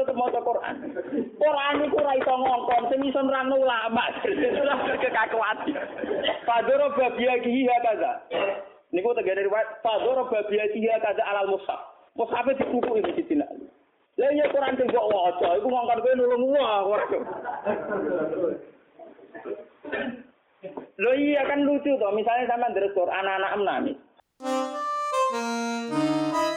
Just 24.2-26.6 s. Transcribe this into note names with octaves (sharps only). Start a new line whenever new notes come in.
C4 D4
D5
C5
A#3
D3 D#4
E4 D#5 B5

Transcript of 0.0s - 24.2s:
tetep maca Quran. Quran iku ora iso ngongkon, sing iso nerangno ulama. Kekakuan. Padoro babia kihi kaza. Niku tegene riwayat Padoro babia kihi kaza alal mushaf. Mushaf dibuku iki Sayyidina Ali. Lah iya Quran sing kok waca, iku ngongkon kowe nulung wah. Lo iya kan lucu toh, misalnya sama dari anak-anak enam,